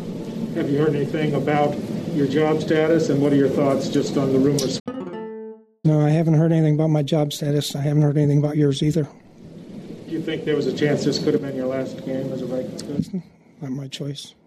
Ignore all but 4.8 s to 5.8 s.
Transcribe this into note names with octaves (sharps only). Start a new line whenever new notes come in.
B3
C4
F#3
F3
A3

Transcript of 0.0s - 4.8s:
Have you heard anything about your job status and what are your thoughts just on the rumors?